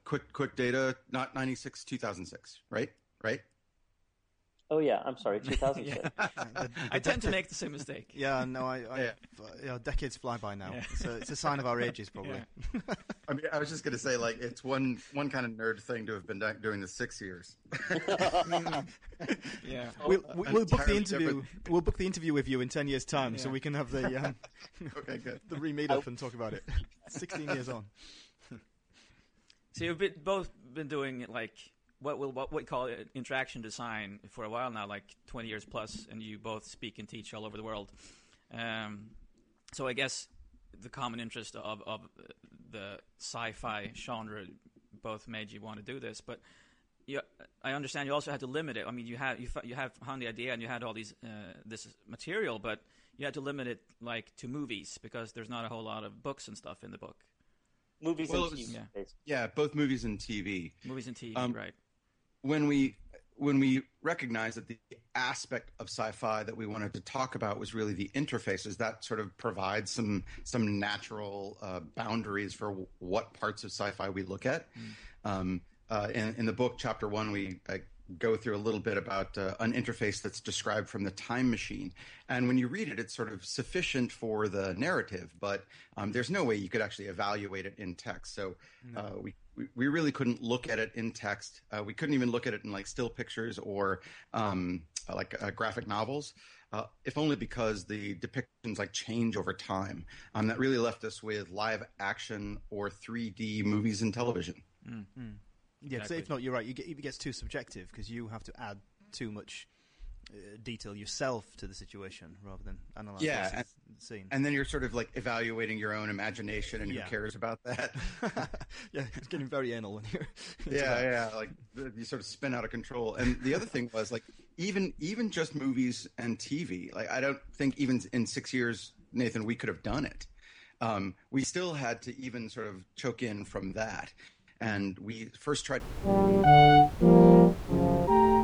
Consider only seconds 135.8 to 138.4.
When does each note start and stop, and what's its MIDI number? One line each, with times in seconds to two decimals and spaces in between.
136.04 136.40 34
136.04 136.40 55
136.44 136.81 50
136.44 136.81 78
137.02 137.47 53
137.02 137.47 55
137.02 137.47 58
137.68 138.02 42
137.68 138.02 49
137.68 138.02 53
138.08 138.39 57
138.08 138.39 67
138.08 138.39 79
138.08 138.39 82